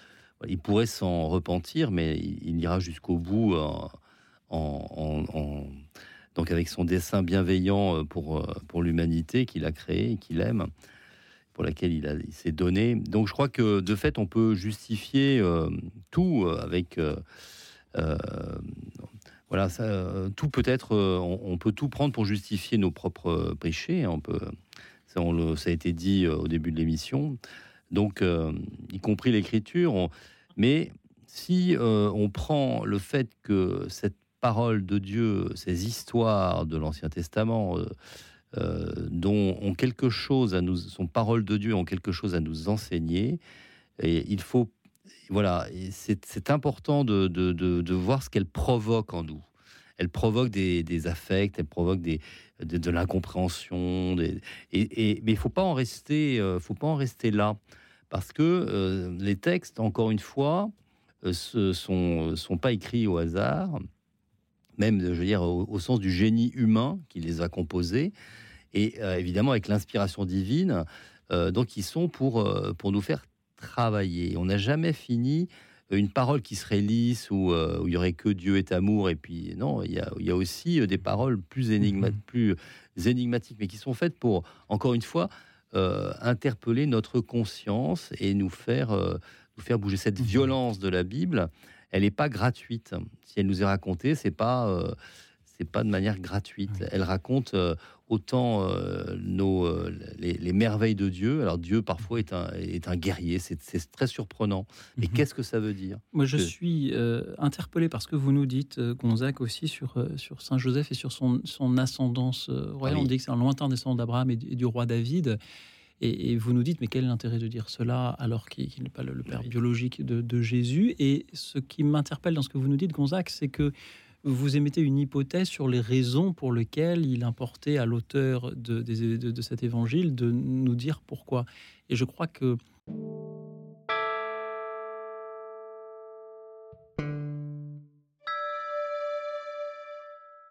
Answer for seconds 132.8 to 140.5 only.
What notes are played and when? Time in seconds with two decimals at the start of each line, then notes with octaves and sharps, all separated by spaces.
132.87 D#3 G3 A3
133.89 A4 E5 D6 G#6
136.98 D3
138.27 D5 E6 G#6 B6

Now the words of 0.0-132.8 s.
il pourrait s'en repentir, mais il, ira jusqu'au bout en, en- donc avec son dessein bienveillant euh, pour, euh, pour l'humanité qu'il a créée et qu'il aime, pour laquelle il, a- s'est donné. Donc, je crois que, de fait, on peut justifier euh, tout euh, avec... euh, euh, voilà, ça, euh, tout peut être, euh, on, peut tout prendre pour justifier nos propres euh, péchés. hein, On peut, ça, a été dit euh, au début de l'émission. Donc, euh, y compris l'écriture. mais si euh, on prend le fait que cette parole de Dieu, ces histoires de l'Ancien Testament, euh, dont ont quelque chose à nous, sont paroles de Dieu ont quelque chose à nous enseigner, et il faut voilà, c'est important de, de- de- de voir ce qu'elle provoque en nous. Elle provoque des, affects, elle provoque de, l'incompréhension. des- Et, mais il faut euh, faut pas en rester là, parce que euh, les textes, encore une fois, euh, ce sont pas écrits au hasard, même, je veux dire, au, sens du génie humain qui les a composés, et euh, évidemment avec l'inspiration divine. euh, donc, ils sont pour euh, pour nous faire travailler. On n'a jamais fini euh, une parole qui serait lisse euh, où il y aurait que Dieu est amour et puis non, il y a, il y a aussi euh, des paroles plus, énigma- plus énigmatiques, mais qui sont faites pour, encore une fois, euh, interpeller notre conscience et nous faire, euh, nous faire bouger. Cette violence de la Bible, elle n'est pas gratuite. Si elle nous est racontée, c'est pas euh, c'est pas de manière gratuite. Elle raconte euh, autant euh, nos, euh, les, les merveilles de Dieu. Alors Dieu parfois est un, est un guerrier, c'est très surprenant. Mais qu'est-ce que ça veut dire? Moi, je Que- suis interpellé par ce que vous nous dites, Gonzague, aussi sur, sur Saint Joseph et sur son, son ascendance royale. Ah oui. On dit que c'est un lointain descendant d'Abraham et, du- et du roi David. Et, et vous nous dites, mais quel est l'intérêt de dire cela alors qu'il n'est pas le, le père biologique de, de Jésus? Et ce qui m'interpelle dans ce que vous nous dites, Gonzague, c'est que vous émettez une hypothèse sur les raisons pour lesquelles il importait à l'auteur de, cet évangile de nous dire pourquoi. Et je crois que